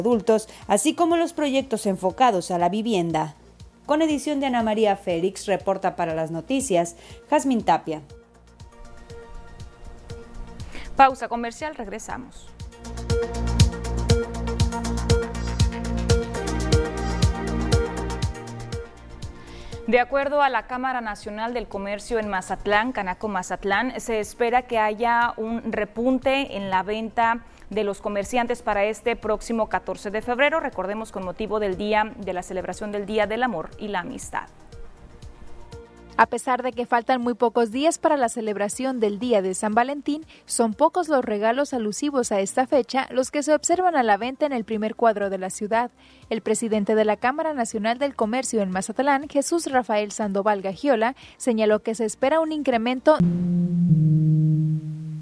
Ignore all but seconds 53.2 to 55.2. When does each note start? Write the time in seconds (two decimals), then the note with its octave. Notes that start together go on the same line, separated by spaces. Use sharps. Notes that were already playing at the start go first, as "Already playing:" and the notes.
Already playing: F3
53.89 D#3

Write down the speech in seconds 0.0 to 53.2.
adultos, así como los proyectos enfocados a la vivienda. Con edición de Ana María Félix, reporta para las noticias Jazmín Tapia. Pausa comercial, regresamos. De acuerdo a la Cámara Nacional del Comercio en Mazatlán, Canaco Mazatlán, se espera que haya un repunte en la venta de los comerciantes para este próximo 14 de febrero, recordemos con motivo del día de la celebración del Día del Amor y la Amistad. A pesar de que faltan muy pocos días para la celebración del Día de San Valentín, son pocos los regalos alusivos a esta fecha los que se observan a la venta en el primer cuadro de la ciudad. El presidente de la Cámara Nacional del Comercio en Mazatlán, Jesús Rafael Sandoval Gagiola, señaló que se espera un incremento